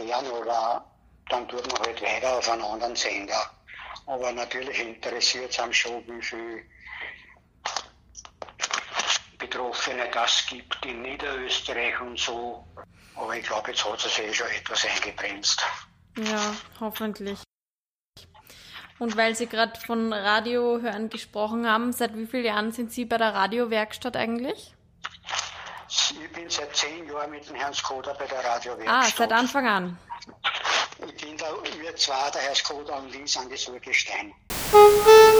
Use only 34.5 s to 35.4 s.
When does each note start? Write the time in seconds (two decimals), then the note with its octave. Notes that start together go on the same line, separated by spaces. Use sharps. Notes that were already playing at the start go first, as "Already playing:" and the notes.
34.75 G#4
35.08 A4